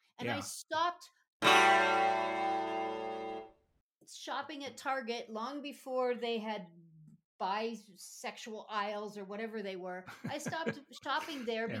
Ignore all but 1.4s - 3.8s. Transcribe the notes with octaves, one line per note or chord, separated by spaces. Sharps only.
A2 G3 F#4